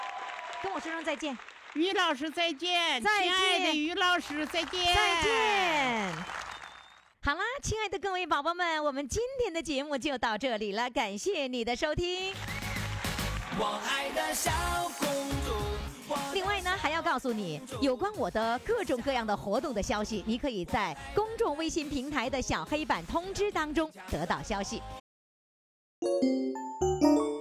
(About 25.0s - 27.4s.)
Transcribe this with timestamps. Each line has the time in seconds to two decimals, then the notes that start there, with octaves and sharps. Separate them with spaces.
26.02 F4 A#4 C#5
26.22 C4 G4
26.55 A5
26.81 D2 F#4 G5
27.01 D4 E4 D5 D#5 F#5 A#5
27.16 A4 C#6